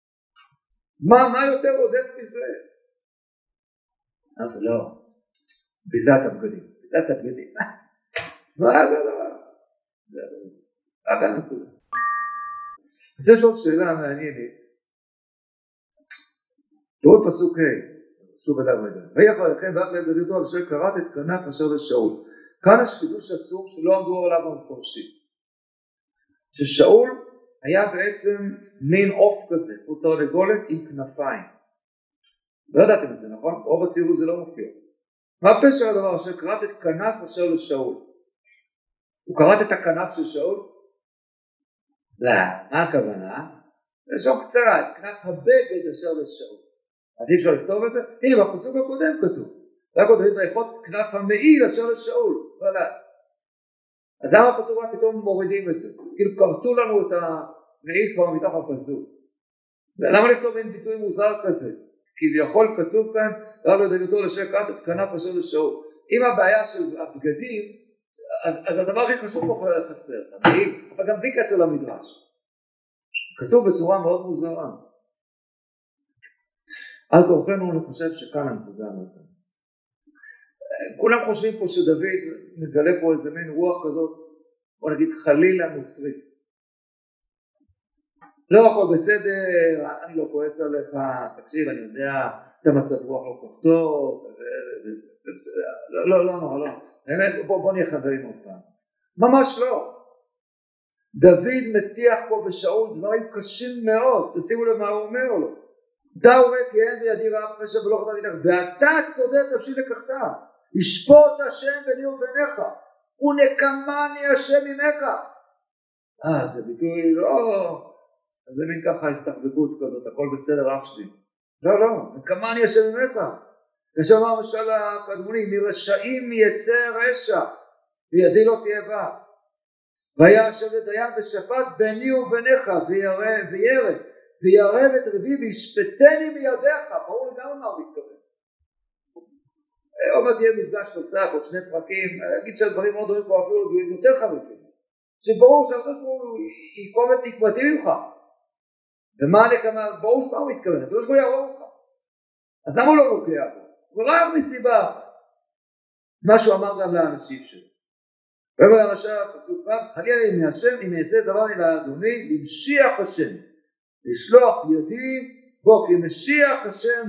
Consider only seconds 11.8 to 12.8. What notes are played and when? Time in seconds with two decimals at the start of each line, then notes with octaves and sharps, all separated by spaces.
11.93 D6 G#6 A#6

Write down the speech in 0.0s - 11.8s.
מה, מה יותר עודף מזה? אז לא, ביזת הבגדים, ביזת הבגדים, מה זה הדבר. אני